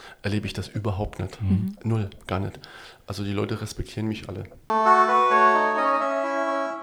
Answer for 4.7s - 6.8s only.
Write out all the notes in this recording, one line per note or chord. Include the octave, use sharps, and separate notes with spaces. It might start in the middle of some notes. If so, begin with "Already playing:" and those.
Already playing: A3
F#4 A4
F#4 B4
A3 C#5
D#4
C#4 D#5
C#5
D#5
C#4 E5
E4
C#4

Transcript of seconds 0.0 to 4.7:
erlebe ich das überhaupt nicht. Mhm. Null, gar nicht. Also die Leute respektieren mich alle.